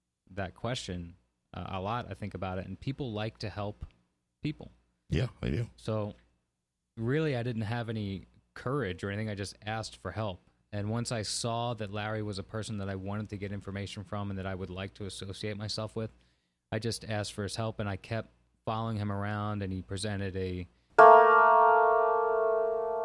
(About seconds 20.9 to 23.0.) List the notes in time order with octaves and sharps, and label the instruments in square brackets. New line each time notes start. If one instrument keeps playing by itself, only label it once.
[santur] A3 A#3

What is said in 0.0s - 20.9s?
that question uh, a lot. I think about it, and people like to help people. yeah, I do. So really, I didn't have any courage or anything. I just asked for help. And once I saw that Larry was a person that I wanted to get information from and that I would like to associate myself with, I just asked for his help and I kept following him around. And he presented a,